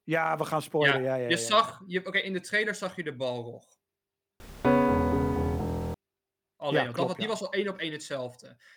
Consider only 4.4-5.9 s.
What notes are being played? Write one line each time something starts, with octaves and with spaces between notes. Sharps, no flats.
C#3 B3 C#4
E1
C#3
E1
E1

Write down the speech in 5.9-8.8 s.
Alleen, klopt, dat, die was al één op één hetzelfde.